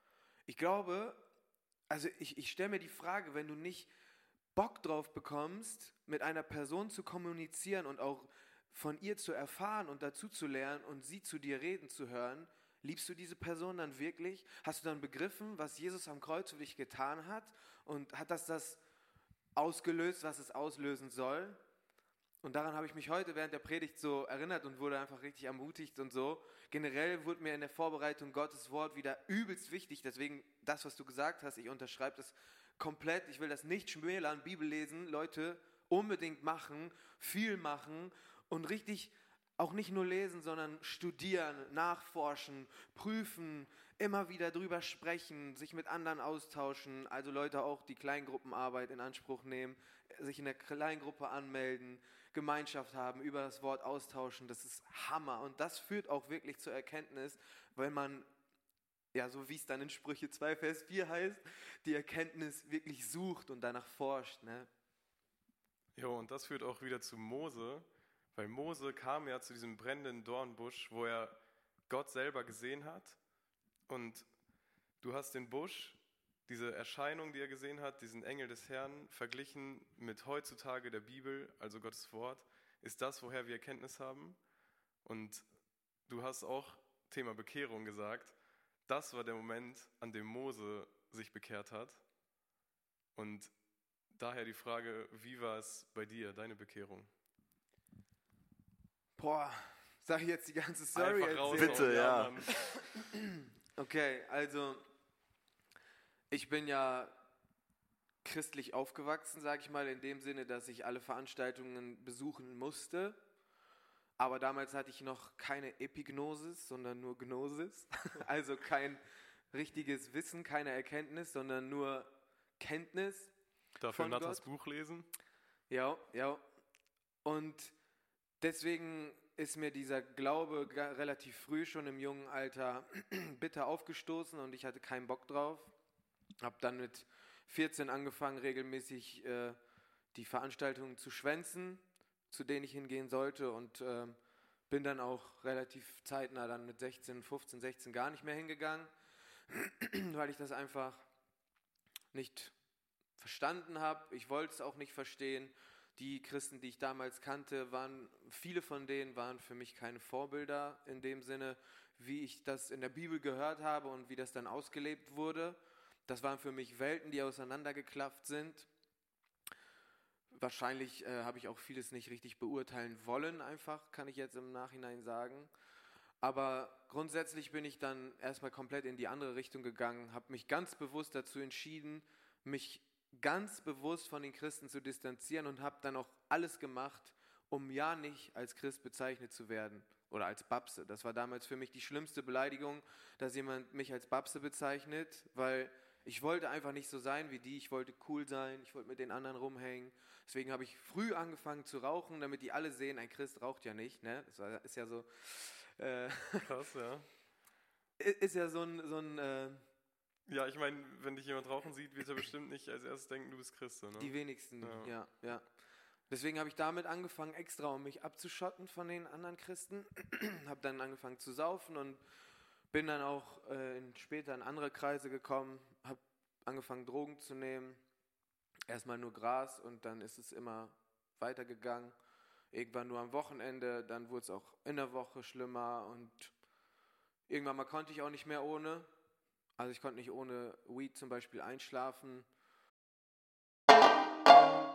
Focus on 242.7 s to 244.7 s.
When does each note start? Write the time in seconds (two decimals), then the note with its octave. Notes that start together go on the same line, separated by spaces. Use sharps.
243.69 A3 C4 F5
243.82 D#4 F4 G4
244.26 D#3 C#4 F5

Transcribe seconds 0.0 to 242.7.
Ich glaube, also ich, ich stelle mir die Frage, wenn du nicht Bock drauf bekommst, mit einer Person zu kommunizieren und auch von ihr zu erfahren und dazu zu lernen und sie zu dir reden zu hören, liebst du diese Person dann wirklich? Hast du dann begriffen, was Jesus am Kreuz für dich getan hat? Und hat das das ausgelöst, was es auslösen soll? Und daran habe ich mich heute während der Predigt so erinnert und wurde einfach richtig ermutigt und so. Generell wurde mir in der Vorbereitung Gottes Wort wieder übelst wichtig. Deswegen das, was du gesagt hast, ich unterschreibe das komplett. Ich will das nicht schmälern, Bibel lesen, Leute unbedingt machen, viel machen und richtig auch nicht nur lesen, sondern studieren, nachforschen, prüfen, immer wieder drüber sprechen, sich mit anderen austauschen, also Leute auch die Kleingruppenarbeit in Anspruch nehmen, sich in der Kleingruppe anmelden, Gemeinschaft haben, über das Wort austauschen, das ist Hammer und das führt auch wirklich zur Erkenntnis, wenn man ja, so wie es dann in Sprüche 2, Vers 4 heißt, die Erkenntnis wirklich sucht und danach forscht. Ne? Jo, und das führt auch wieder zu Mose, weil Mose kam ja zu diesem brennenden Dornbusch, wo er Gott selber gesehen hat. Und du hast den Busch, diese Erscheinung, die er gesehen hat, diesen Engel des Herrn, verglichen mit heutzutage der Bibel, also Gottes Wort, ist das, woher wir Erkenntnis haben. Und du hast auch Thema Bekehrung gesagt. Das war der Moment, an dem Mose sich bekehrt hat. Und daher die Frage, wie war es bei dir, deine Bekehrung? Boah, sag ich jetzt die ganze Story Einfach raus? Bitte, ja. Okay, also ich bin ja christlich aufgewachsen, sage ich mal, in dem Sinne, dass ich alle Veranstaltungen besuchen musste. Aber damals hatte ich noch keine Epignosis, sondern nur Gnosis. Also kein richtiges Wissen, keine Erkenntnis, sondern nur Kenntnis. Dafür Gott? Buch lesen. Ja, ja. Und deswegen ist mir dieser Glaube relativ früh schon im jungen Alter bitter aufgestoßen und ich hatte keinen Bock drauf. Hab dann mit 14 angefangen, regelmäßig äh, die Veranstaltungen zu schwänzen, zu denen ich hingehen sollte und ähm, bin dann auch relativ zeitnah dann mit 16, 15, 16 gar nicht mehr hingegangen, weil ich das einfach nicht verstanden habe. Ich wollte es auch nicht verstehen. Die Christen, die ich damals kannte, waren, viele von denen waren für mich keine Vorbilder in dem Sinne, wie ich das in der Bibel gehört habe und wie das dann ausgelebt wurde. Das waren für mich Welten, die auseinandergeklafft sind. Wahrscheinlich äh, habe ich auch vieles nicht richtig beurteilen wollen, einfach, kann ich jetzt im Nachhinein sagen. Aber grundsätzlich bin ich dann erstmal komplett in die andere Richtung gegangen, habe mich ganz bewusst dazu entschieden, mich ganz bewusst von den Christen zu distanzieren und habe dann auch alles gemacht, um ja nicht als Christ bezeichnet zu werden oder als Babse. Das war damals für mich die schlimmste Beleidigung, dass jemand mich als Babse bezeichnet, weil ich wollte einfach nicht so sein wie die, ich wollte cool sein, ich wollte mit den anderen rumhängen. Deswegen habe ich früh angefangen zu rauchen, damit die alle sehen, ein Christ raucht ja nicht. Ne? Das war, ist ja so, äh, Krass, ja. ist ja so ein, so ein äh, Ja, ich meine, wenn dich jemand rauchen sieht, wird er bestimmt nicht als erstes denken, du bist Christ. Ne? Die wenigsten, ja, Ja. ja. Deswegen habe ich damit angefangen, extra um mich abzuschotten von den anderen Christen. habe dann angefangen zu saufen und bin dann auch äh, in, später in andere Kreise gekommen, angefangen Drogen zu nehmen. Erstmal nur Gras und dann ist es immer weitergegangen. Irgendwann nur am Wochenende, dann wurde es auch in der Woche schlimmer und irgendwann mal konnte ich auch nicht mehr ohne. Also ich konnte nicht ohne Weed zum Beispiel einschlafen